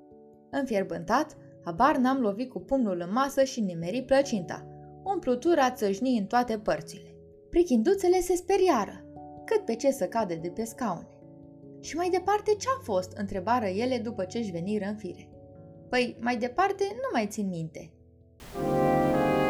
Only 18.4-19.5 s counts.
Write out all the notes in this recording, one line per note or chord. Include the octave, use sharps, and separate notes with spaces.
D#2 D3 G3 C4 D#4 F4 G4
F#4 G#4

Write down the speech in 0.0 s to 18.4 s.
Înfierbântat, habar n-am lovit cu pumnul în masă și nimeri plăcinta. Umplutura țășni în toate părțile. Prichinduțele se speriară, cât pe ce să cade de pe scaune. Și mai departe ce-a fost? întrebară ele după ce-și veniră în fire. Păi, mai departe nu mai țin minte.